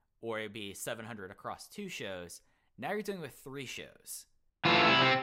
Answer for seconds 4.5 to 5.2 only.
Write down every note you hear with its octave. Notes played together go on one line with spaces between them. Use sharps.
E3 A3 F4
C3 E4
C4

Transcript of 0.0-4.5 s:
or it'd be 700 across two shows now you're dealing with three shows,